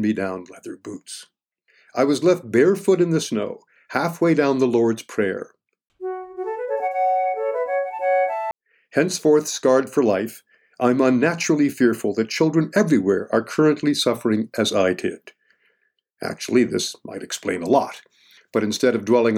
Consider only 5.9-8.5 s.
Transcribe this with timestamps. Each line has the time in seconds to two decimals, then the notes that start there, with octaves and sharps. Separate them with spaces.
6.00 F#4
6.35 F#4
6.45 A4
6.57 B4
6.69 A4 C#5
6.76 A5
6.80 C#5 F#5
6.91 C#5 F#5
7.36 A4 C#5
7.52 B4 E5
7.67 C#5 F#5
7.82 F#5
7.91 A5
8.00 C#5 F#5
8.28 E5 A5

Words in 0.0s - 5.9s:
me down leather boots. I was left barefoot in the snow, halfway down the Lord's Prayer.